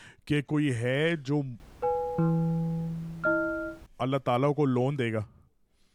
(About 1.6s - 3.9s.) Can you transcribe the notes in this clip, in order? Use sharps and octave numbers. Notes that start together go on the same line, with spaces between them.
B4 G#5
E3
E4 D#5 F6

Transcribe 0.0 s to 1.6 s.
کہ کوئی ہے جو